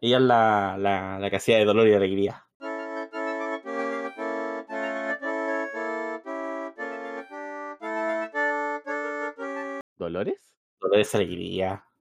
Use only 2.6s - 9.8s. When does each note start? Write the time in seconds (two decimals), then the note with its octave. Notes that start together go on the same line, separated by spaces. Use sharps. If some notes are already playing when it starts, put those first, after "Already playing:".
2.61 C#4 E4 A4 F6
2.78 F6
2.96 G6
3.13 C#4 E4 A4 F6
3.26 E6
3.40 D6
3.52 C#6
3.65 A#3 C#4 G4
3.78 G5
3.91 F5
4.04 G5
4.18 A#3 C#4 E4 A4
4.69 A3 C#4 F4 A4 A5
4.82 A#5
4.95 C#6
5.09 D5
5.21 C#4 E4 A4 D5
5.47 C#5
5.74 A#3 E4 A4
6.26 C#4 E4 G4
6.78 A#3 C#4 F4 A4 D5
6.91 E5
7.03 F5
7.17 G5
7.30 D4 G4
7.82 A3 E4 A4 F5
7.96 A5
8.08 F5
8.21 E5
8.34 D4 A4 D5
8.86 D4 A4 C#5
9.03 A#4
9.21 A#4
9.38 C#4 G4 A#4
9.56 A5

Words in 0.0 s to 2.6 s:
Ella es la, la, la que hacía de Dolor y Alegría.